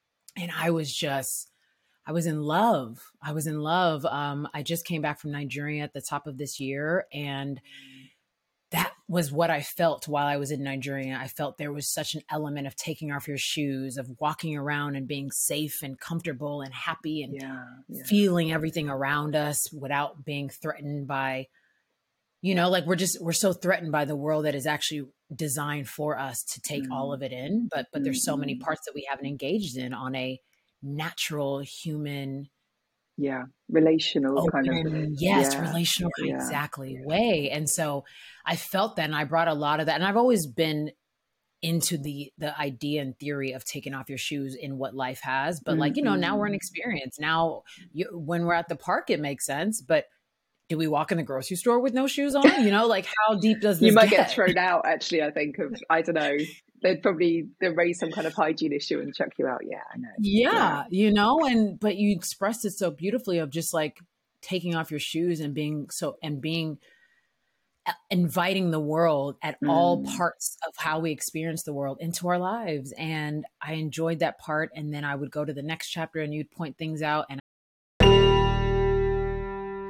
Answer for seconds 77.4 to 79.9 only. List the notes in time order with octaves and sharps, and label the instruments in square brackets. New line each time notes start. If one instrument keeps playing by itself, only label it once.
[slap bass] D#1 [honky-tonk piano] G3 F7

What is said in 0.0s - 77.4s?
and I was just. I was in love. I was in love. Um, I just came back from Nigeria at the top of this year, and was what I felt while I was in Nigeria. I felt there was such an element of taking off your shoes, of walking around and being safe and comfortable and happy and Yeah. yeah. feeling everything around us without being threatened by you know like we're just we're so threatened by the world that is actually designed for us to take Mm. all of it in but but there's so many Mhm. parts that we haven't engaged in on a natural human Yeah. Relational kind of. yes yeah, relational yeah, exactly way and so i felt that and i brought a lot of that and i've always been into the the idea and theory of taking off your shoes in what life has but like you know now we're in Mhm. experience now you, when we're at the park it makes sense but do we walk in the grocery store with no shoes on? You know, like how deep does this you might get? get thrown out actually i think of i don't know they'd probably they'd raise some kind of hygiene issue and chuck you out. Yeah i know. Yeah, you know, and but you expressed it so beautifully of just like taking off your shoes and being so and being uh, inviting the world at all Mm. parts of how we experience the world into our lives. And i enjoyed that part. And then i would go to the next chapter and you'd point things out and